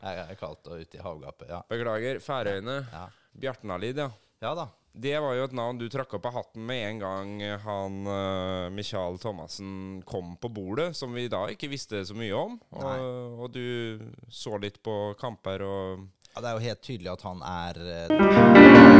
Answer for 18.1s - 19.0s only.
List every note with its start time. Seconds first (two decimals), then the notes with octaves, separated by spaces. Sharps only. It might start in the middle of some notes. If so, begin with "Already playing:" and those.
Already playing: D#4
18.19 G3
18.37 A#2
18.55 G3 D4
18.65 C#4
18.74 A#2 D4